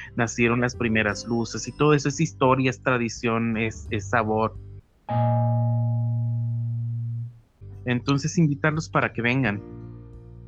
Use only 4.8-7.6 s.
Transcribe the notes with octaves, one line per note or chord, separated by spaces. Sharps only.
A#2 D#5 G#5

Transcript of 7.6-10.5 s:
Entonces invitarlos para que vengan.